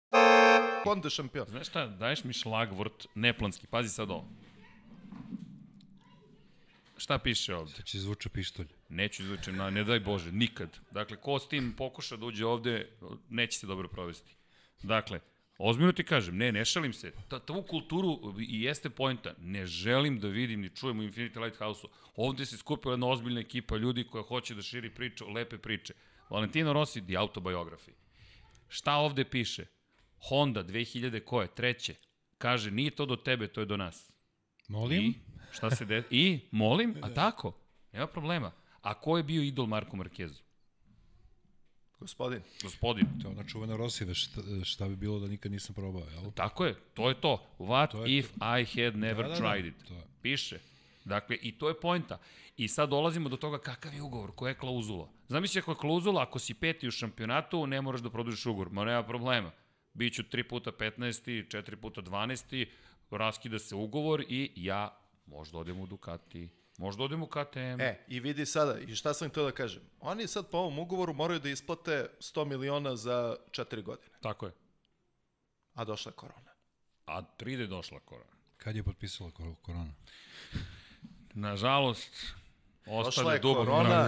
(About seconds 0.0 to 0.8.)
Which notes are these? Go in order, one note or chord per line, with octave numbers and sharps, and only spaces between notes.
A#3 A4 C5 C#5 G5 D#6